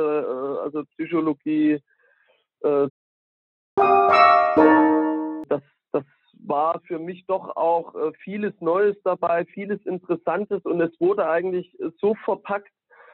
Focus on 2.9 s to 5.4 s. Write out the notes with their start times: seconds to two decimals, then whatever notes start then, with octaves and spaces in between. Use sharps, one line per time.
3.78 G4 F5 D#6
4.09 D#5 F5 C#6 D6 E6
4.57 D#4 A#4 C#5 A5